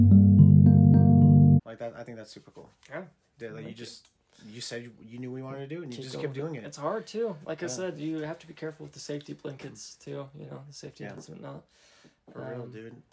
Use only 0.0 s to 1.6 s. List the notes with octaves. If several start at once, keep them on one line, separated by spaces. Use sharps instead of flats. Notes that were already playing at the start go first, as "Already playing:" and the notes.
Already playing: G2 A#3
G3
D3
A#3
A#3
D3